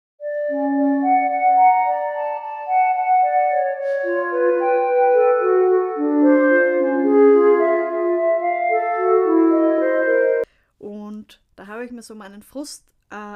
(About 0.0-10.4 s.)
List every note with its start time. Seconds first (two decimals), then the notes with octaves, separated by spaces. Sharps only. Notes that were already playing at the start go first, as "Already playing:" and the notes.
0.21 D5
0.49 C#4
0.76 D5
1.03 F#5
1.31 F#5
1.58 A#5
1.85 D5
2.13 A5
2.40 A5
2.68 F#5
2.95 F#5
3.22 D5
3.50 C#5
3.77 C#5
4.04 F4
4.31 B4
4.59 G5
4.86 B4
5.14 A4
5.41 F#4
5.68 A4
5.95 D4
6.23 C5
6.51 F4
6.78 C#4
7.05 G#4
7.32 F4
7.60 E5
7.87 F4
8.15 E5
8.42 F5
8.69 A4
8.97 F#4
9.24 E4
9.52 D#5
9.78 C5
10.06 A#4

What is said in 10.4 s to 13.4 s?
Und da habe ich mir so meinen Frust äh,